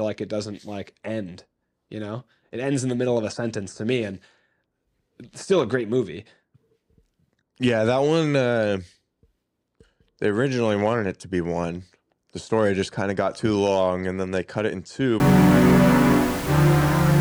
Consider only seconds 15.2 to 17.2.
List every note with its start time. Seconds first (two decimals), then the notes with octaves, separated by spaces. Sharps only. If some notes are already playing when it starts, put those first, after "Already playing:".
Already playing: E2 C#3 F#3 B3 D4
16.45 D#2 D3 F3